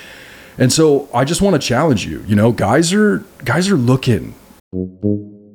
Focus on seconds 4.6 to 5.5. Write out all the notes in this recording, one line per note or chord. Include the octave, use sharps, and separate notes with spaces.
F#2
G#2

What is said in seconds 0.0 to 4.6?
And so I just want to challenge you. You know, guys are guys are looking